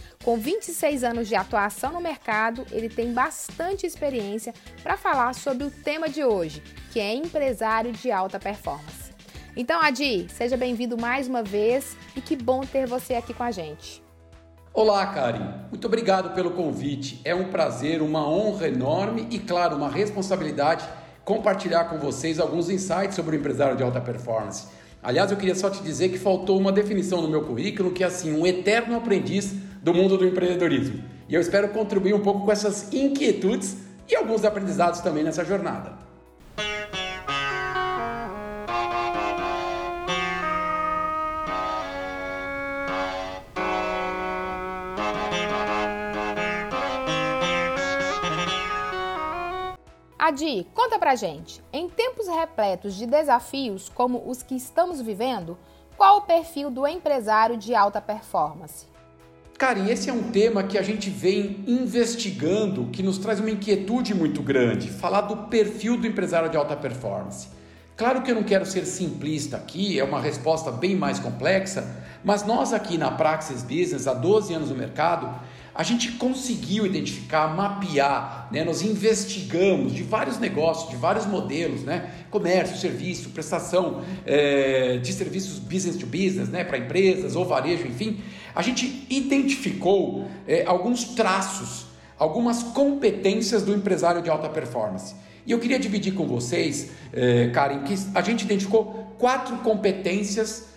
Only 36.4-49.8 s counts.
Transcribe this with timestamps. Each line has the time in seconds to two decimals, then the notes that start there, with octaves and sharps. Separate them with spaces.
36.58 G#3
36.93 F#3
37.27 C#3 G#4
37.51 F#4
37.75 F#4
37.98 A#3
38.27 F#3
38.33 G#3
38.67 A#2 F4
38.91 A#2
39.14 G#2
39.38 F#2
40.07 F3 F#4
40.42 D#4
41.47 F#2 D#4
41.82 C#4
42.88 F#2
43.56 G#2 F#3
44.97 G#2 G#3
45.14 F#2
45.31 F3
45.49 F#2
45.67 G#2
46.13 G#2
46.36 F3 G#3
46.71 F#2 C4
46.81 C#4
46.89 C4
47.07 D#3
47.41 F3
47.76 F#3 C#4
48.00 F#3
48.11 G#4
48.22 F3
48.30 D#3
48.37 F3
48.46 F#3 G#4
48.70 G#4
48.92 F#4
49.16 D#4
49.33 F4
49.51 F#4